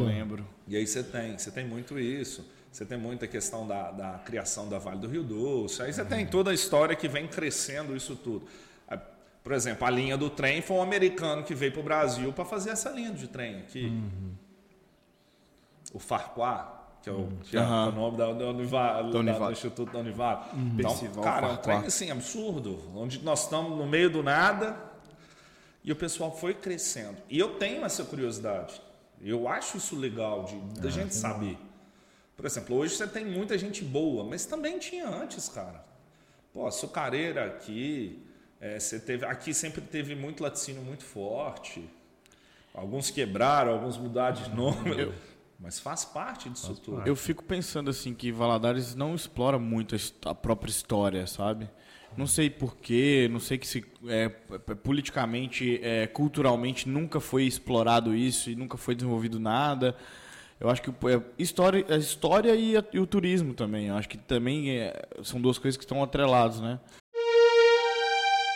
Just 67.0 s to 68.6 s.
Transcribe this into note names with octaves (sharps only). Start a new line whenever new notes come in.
A#4
G5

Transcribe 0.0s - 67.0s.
Não lembro. E aí você tem, você tem muito isso. Você tem muita questão da, da criação da Vale do Rio Doce. Aí você tem toda a história que vem crescendo isso tudo. Ah, Por exemplo, a linha do trem foi um americano que veio para o Brasil para fazer essa linha de trem aqui. O Farquhar, que é o, que é Aham. o nome da, da, Univa- da- do Instituto da Univale. Então, Percival cara, é um trem assim, absurdo. Onde nós estamos no meio do nada e o pessoal foi crescendo. E eu tenho essa curiosidade. Eu acho isso legal de, da gente saber. Por exemplo, hoje você tem muita gente boa, mas também tinha antes, cara. Pô, açucareira aqui, é, você teve, aqui sempre teve muito laticínio muito forte. Alguns quebraram, alguns mudaram de nome. Mas faz parte disso tudo. Eu fico pensando assim que Valadares não explora muito a própria história, sabe? Não sei porquê, não sei que se é, politicamente, é, culturalmente nunca foi explorado isso e nunca foi desenvolvido nada. Eu acho que é, história, a história e, a- e o turismo também. Eu acho que também é, são duas coisas que estão atreladas, né?